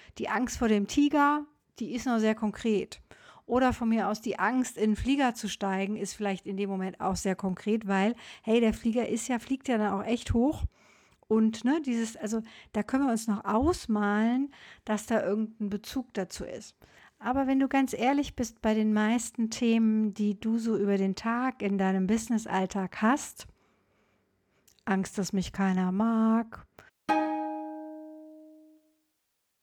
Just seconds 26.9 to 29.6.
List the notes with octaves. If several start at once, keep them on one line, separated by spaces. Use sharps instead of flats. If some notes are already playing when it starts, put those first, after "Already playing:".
D#4 G#5